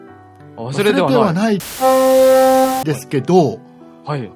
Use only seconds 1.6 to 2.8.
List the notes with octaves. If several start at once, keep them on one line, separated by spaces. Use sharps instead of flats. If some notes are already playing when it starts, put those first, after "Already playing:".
C4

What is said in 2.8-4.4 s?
ですけど、はい。